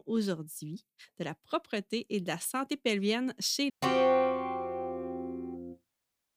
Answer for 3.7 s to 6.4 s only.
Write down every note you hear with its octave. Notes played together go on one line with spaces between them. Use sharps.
F2 F3 C4 F#4 G4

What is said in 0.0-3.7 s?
aujourd'hui de la propreté et de la santé pelvienne chez